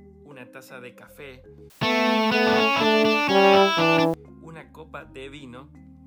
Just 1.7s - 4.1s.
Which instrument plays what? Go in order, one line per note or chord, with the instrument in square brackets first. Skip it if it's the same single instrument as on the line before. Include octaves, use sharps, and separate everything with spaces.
[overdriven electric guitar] A3 [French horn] B3
[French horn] A3 [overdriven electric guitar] B3
[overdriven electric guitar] D4
C#4
E4
[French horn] A3 [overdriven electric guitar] D4
[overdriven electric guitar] D4
[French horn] G3 [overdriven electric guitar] C#4
[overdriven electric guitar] E4
[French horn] E3 [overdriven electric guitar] D4
[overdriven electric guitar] D4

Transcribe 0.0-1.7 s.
una taza de café,